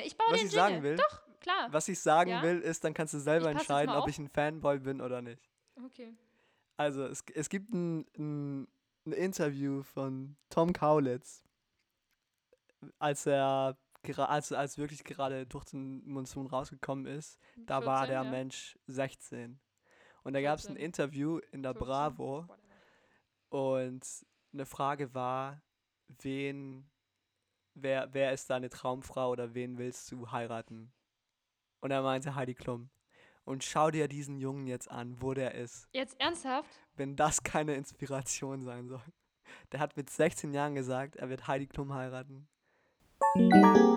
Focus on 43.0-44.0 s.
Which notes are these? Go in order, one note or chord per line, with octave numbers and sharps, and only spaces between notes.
C#5 A5
F#3 A#3
G3 D#4 F#5 B6
A4 A#5 D6 G#6
A#3 C4 G4 G#4